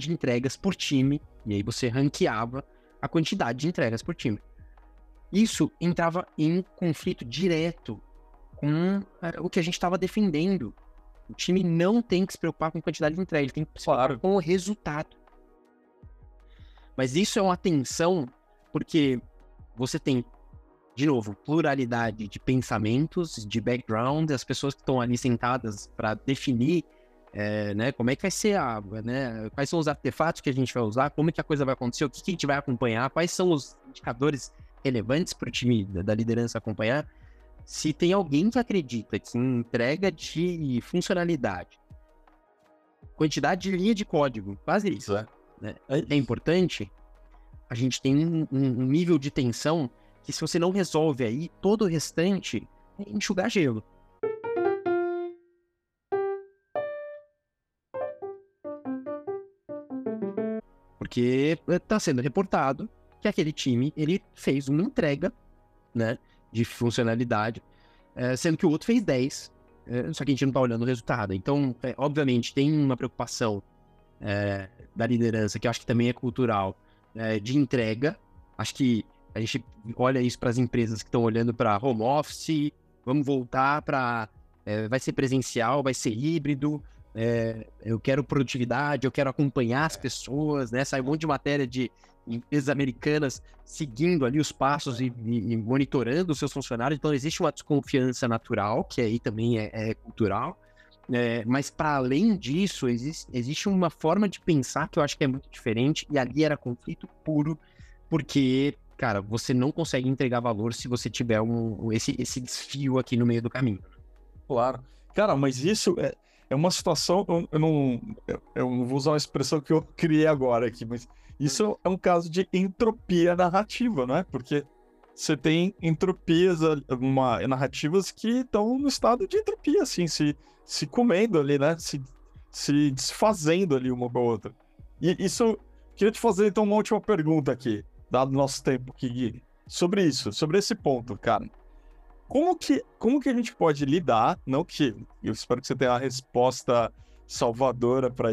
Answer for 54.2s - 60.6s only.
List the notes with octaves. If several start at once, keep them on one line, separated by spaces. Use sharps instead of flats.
A4
A#4
F4
G4
F4
G4
D5
C5
D5
G4
D4
C4
D4
G4
D4
C4
A3
G3
A3